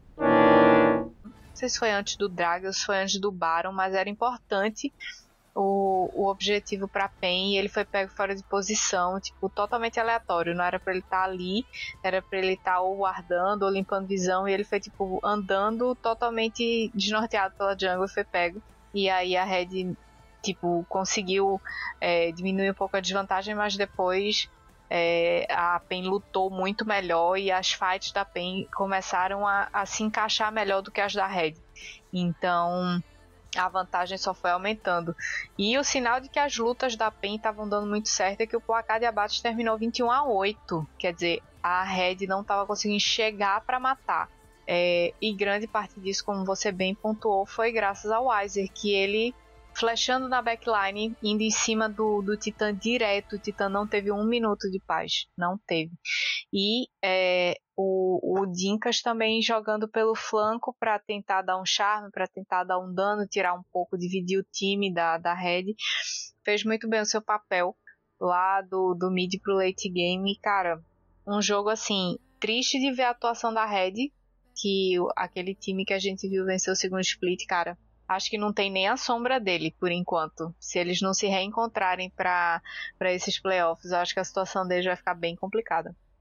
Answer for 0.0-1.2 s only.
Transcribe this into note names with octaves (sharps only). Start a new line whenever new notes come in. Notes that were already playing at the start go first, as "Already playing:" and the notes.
A#2 D#3 E3 C#4 D4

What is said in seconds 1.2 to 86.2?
Não sei se foi antes do Dragos, foi antes do Baron, mas era importante o, o objetivo para Pen e ele foi pego fora de posição, tipo, totalmente aleatório. Não era para ele estar tá ali, era para ele estar tá ou guardando ou limpando visão. E ele foi, tipo, andando totalmente desnorteado pela jungle e foi pego. E aí a Red, tipo, conseguiu é, diminuir um pouco a desvantagem, mas depois é, a PEN lutou muito melhor e as fights da PEN começaram a, a, se encaixar melhor do que as da Red. Então a vantagem só foi aumentando. E o sinal de que as lutas da PEN estavam dando muito certo é que o placar de abates terminou 21 a 8. Quer dizer, a Red não estava conseguindo chegar para matar. É, e grande parte disso, como você bem pontuou, foi graças ao Weiser, que ele flechando na backline, indo em cima do, do Titã direto. O Titã não teve um minuto de paz. Não teve. E é, o, o Dinkas também jogando pelo flanco para tentar dar um charme, para tentar dar um dano, tirar um pouco, dividir o time da, da Red. Fez muito bem o seu papel lá do, do mid pro late game. E, cara, um jogo assim, triste de ver a atuação da Red, que aquele time que a gente viu vencer o segundo split, cara, acho que não tem nem a sombra dele por enquanto. Se eles não se reencontrarem para esses playoffs, eu acho que a situação deles vai ficar bem complicada.